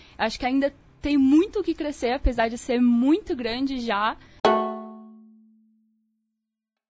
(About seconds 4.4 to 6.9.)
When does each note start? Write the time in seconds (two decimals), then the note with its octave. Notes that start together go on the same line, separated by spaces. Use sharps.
4.45 A3 F#4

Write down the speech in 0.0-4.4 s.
Acho que ainda tem muito o que crescer, apesar de ser muito grande já,